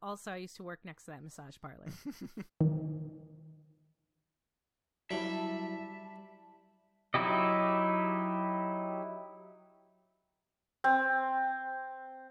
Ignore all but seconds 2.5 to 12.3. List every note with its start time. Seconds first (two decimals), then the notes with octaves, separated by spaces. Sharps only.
2.61 D#3
5.11 F#3 G3 E4 E5 A5
7.14 F#3 D#4 E4 G4 D#5
10.84 C4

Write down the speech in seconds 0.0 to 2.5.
Also, I used to work next to that massage parlor.